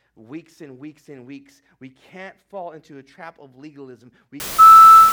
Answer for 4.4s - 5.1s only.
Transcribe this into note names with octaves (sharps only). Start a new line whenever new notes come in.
E6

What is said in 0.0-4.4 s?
weeks and weeks and weeks. We can't fall into a trap of legalism. We